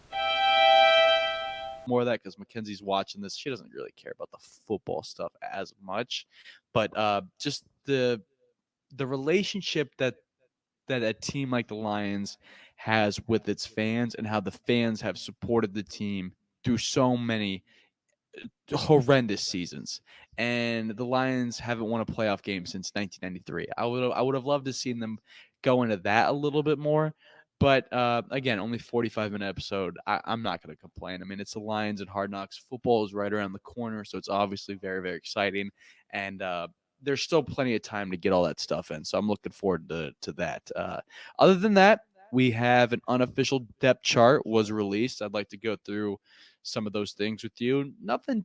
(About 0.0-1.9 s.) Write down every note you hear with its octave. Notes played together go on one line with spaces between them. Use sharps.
E5 G5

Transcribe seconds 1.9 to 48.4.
more of that because Mackenzie's watching this. She doesn't really care about the football stuff as much, but uh, just the the relationship that that a team like the Lions has with its fans and how the fans have supported the team through so many horrendous seasons, and the Lions haven't won a playoff game since 1993. I would I would have loved to seen them go into that a little bit more. But uh, again, only 45 minute episode. I, am not going to complain. I mean, it's the Lions and Hard Knocks. Football is right around the corner, so it's obviously very, very exciting. And uh, there's still plenty of time to get all that stuff in. So I'm looking forward to to that. Uh, other than that, we have an unofficial depth chart was released. I'd like to go through some of those things with you. Nothing